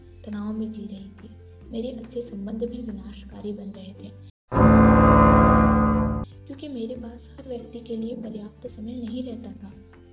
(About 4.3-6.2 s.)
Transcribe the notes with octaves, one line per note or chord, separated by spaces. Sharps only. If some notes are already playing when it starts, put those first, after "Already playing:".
A1 D2